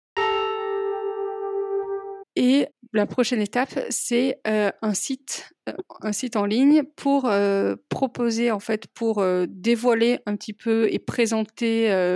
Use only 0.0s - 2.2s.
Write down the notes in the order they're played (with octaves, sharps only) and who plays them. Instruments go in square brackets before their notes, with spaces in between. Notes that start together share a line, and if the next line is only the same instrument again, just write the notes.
[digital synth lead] G4 [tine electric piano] A4 A#5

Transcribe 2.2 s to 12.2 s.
Et la prochaine étape, c'est un site, un site en ligne pour proposer en fait, pour dévoiler un petit peu et présenter